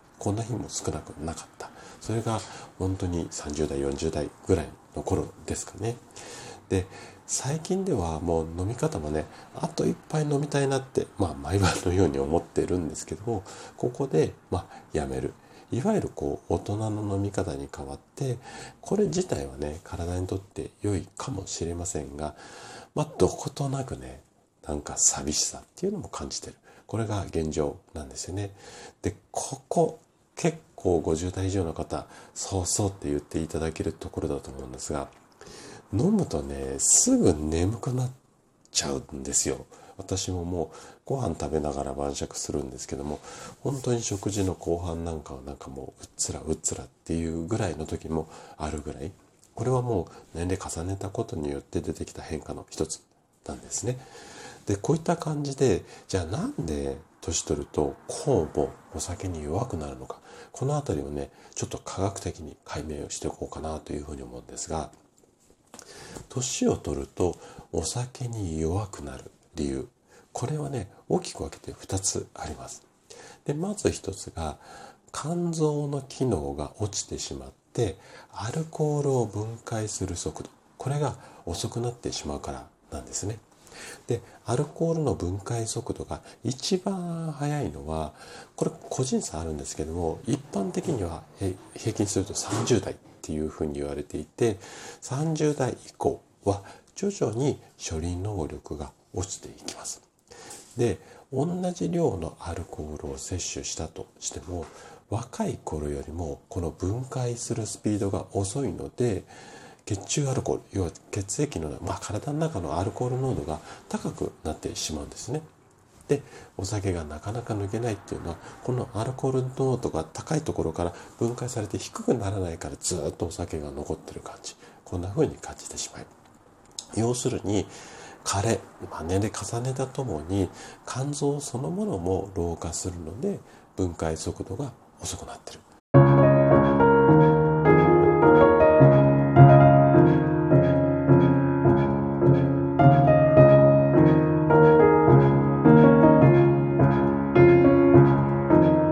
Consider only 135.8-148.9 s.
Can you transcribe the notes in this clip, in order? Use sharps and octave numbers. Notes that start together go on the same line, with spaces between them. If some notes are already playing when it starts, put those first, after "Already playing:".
C#2 C#3 C#5
C#5
D#5
C#2 C#3 C#5
A#4
D#2 D#3
F2 D#3 G#4
F4
G#4
D#2 D#3 A#4
C#5
D#5
C#2 C#3
C#2 C#3 F5
D#5
F5
F2 D#3
F2 C#3 D#5
F2 C#3
C#2 C#3
F2 C#3
D#2 C#3 F5
D#5
C#2 C#3 D#5
F2 D#3
D#2 D#3 A#4
G#4
C#2 C#3
D#2 D#3 A#3
C#4
D#4
C#2 C#3 F4
C#2 C#3
F2 C#3 F4
C#4
C#2 C#3
F2 D#3 D#4